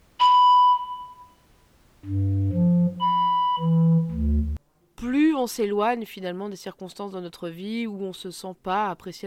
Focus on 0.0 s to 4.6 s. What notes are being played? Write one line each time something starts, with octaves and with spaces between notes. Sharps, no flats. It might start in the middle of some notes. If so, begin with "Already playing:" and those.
B5
G2
F3
B5
E3
D2